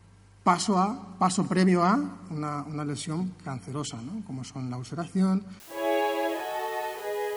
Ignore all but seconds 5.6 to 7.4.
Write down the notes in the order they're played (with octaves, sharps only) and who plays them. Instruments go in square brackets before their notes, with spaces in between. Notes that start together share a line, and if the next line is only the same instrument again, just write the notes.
[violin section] E4 G#4 C#5 G#5
F#4 A4 D#5
G#4 B4 D#5